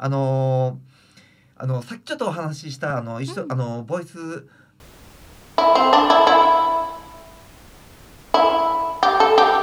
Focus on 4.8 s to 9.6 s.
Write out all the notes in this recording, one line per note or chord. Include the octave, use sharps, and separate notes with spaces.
E4
C4
D4
E4
E4
E4
G4
A4
G4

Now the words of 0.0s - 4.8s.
あのーあのさっきちょっとお話ししたあの一緒、うんあのボイス